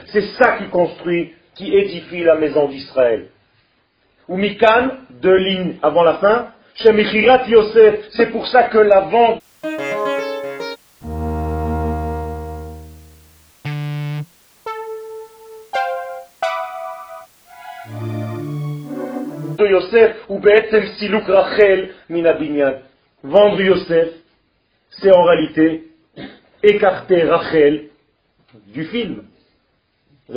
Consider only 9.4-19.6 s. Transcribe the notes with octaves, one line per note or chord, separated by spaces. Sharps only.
D#4
C#3
G#3
C#4
A4
C#3
A#4
D#2 A#3
D3
A4
C5 F5 G5
E5 F#5 B5 D6 D#6
F5 F#5 G#5 B5
A2 D4 F4 D#5 D6
D3 C#6
B3 C#4 D4 F#4 C5
D3 D#3 D4 E4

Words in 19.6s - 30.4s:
de Yosef, ou Be'etzem Siluk Rachel, Minabinyan. Vendre Yosef, c'est en réalité écarter Rachel du film. Vous